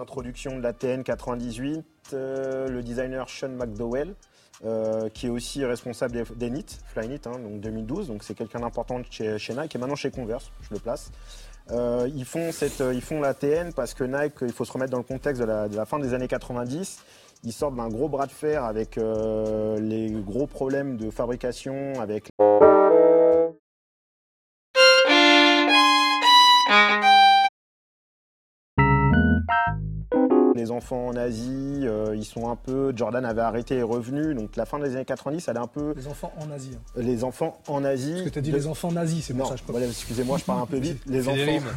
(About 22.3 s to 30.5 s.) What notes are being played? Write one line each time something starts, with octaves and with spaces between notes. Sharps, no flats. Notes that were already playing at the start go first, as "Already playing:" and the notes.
G#2
G3 D#4 A4
E3
C5 F6
D4 F4
G#5 C6
B5
G#3
G5
C2 C#3 A#5 E6 B6
E2 G#3 A#3 F#6
F5 A#5 E6 G6
G#1
C4 D#4 B4
C4 D4 F4 F#4 G#4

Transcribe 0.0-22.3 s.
Introduction de la TN 98, euh, le designer Sean McDowell, euh, qui est aussi responsable des, Knit, Flyknit, hein, donc 2012, donc c'est quelqu'un d'important chez, chez Nike et maintenant chez Converse, je le place. Euh, ils font cette, euh, ils font la TN parce que Nike, il faut se remettre dans le contexte de la fin des années 90. Ils sortent d'un gros bras de fer avec euh, les gros problèmes de fabrication avec